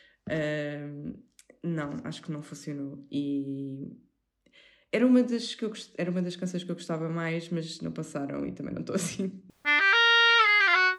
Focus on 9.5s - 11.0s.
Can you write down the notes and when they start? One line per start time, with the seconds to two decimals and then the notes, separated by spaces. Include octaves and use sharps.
9.66 D4
9.80 G4
9.93 A#4
10.39 A4
10.47 G#4
10.60 G4
10.68 F4
10.74 F#4